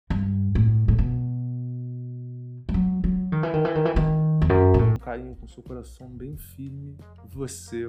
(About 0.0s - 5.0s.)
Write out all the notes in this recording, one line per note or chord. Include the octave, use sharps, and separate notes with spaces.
G2
A2
A2
B2
G3
F#3
F#3
D#3
E3
D#3
E3
D#3
E3
D#3
E2
F#2
B2
A2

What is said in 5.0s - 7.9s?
carinho, com seu coração bem firme, você